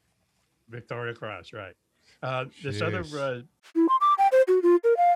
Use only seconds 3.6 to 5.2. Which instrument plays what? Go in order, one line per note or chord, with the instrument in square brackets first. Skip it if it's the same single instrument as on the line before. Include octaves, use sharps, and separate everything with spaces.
[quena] E4
C6
D6
G5
C5
F#4
F4
A#4
F5